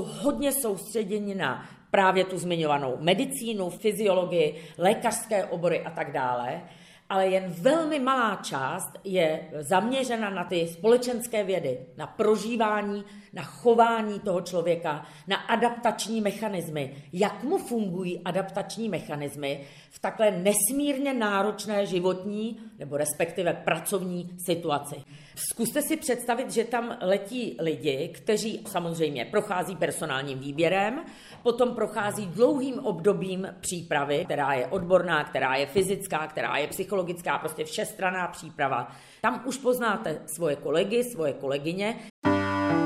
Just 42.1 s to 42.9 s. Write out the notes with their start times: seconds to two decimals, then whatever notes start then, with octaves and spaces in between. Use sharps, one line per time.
42.25 G2 D4
42.69 E3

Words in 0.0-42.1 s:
hodně soustředěni na právě tu zmiňovanou medicínu, fyziologii, lékařské obory a tak dále, ale jen velmi malá část je zaměřena na ty společenské vědy, na prožívání, na chování toho člověka, na adaptační mechanismy. Jak mu fungují adaptační mechanismy v takhle nesmírně náročné životní nebo respektive pracovní situaci. Zkuste si představit, že tam letí lidi, kteří samozřejmě prochází personálním výběrem, potom prochází dlouhým obdobím přípravy, která je odborná, která je fyzická, která je psychologická, prostě všestraná příprava. Tam už poznáte svoje kolegy, svoje kolegyně,